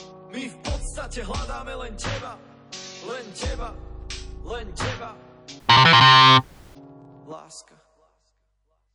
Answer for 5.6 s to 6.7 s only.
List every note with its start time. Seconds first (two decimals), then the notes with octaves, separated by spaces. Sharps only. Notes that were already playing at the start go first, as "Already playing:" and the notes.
5.69 A#2
5.77 C3
5.85 E3
5.93 A#2
6.01 C3